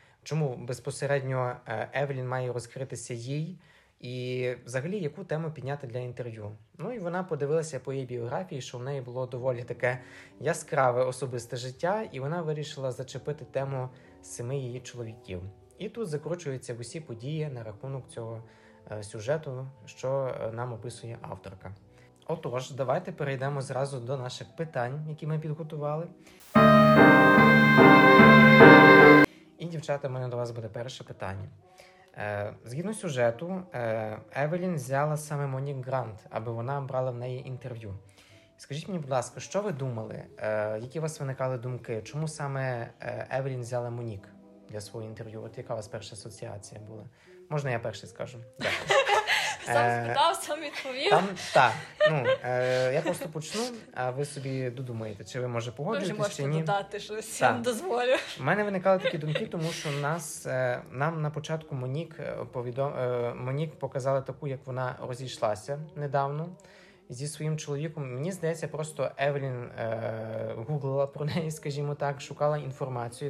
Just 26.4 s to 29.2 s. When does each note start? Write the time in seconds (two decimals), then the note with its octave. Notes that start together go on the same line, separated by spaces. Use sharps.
26.55 D2 D#5
26.96 C3 D#3 G3 D4 C5
27.37 D2 C5
27.77 C3 D#3 G3 D4
28.19 D2
28.60 C3 D#3 G3 D4
29.00 D3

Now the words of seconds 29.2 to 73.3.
І, дівчата, в мене до вас буде перше питання. Е, згідно сюжету, е, Евелін взяла саме Монік Грант, аби вона брала в неї інтерв'ю. Скажіть мені, будь ласка, що ви думали? Е, які у вас виникали думки? Чому саме Евелін взяла Монік для свого інтерв'ю? От яка у вас перша асоціація була? Можна я перший скажу? Дякую. Сам спитав, сам відповів. Там, Так. Ну, е, Я просто почну, а ви собі додумаєте, чи ви може погоджуєтесь, чи ні. додати щось, я дозволю. У мене виникали такі думки, тому що нас, е, нам на початку Монік е, повідом... Е, Монік показала таку, як вона розійшлася недавно. Зі своїм чоловіком, мені здається, просто Евелін е, гуглила про неї, скажімо так, шукала інформацію.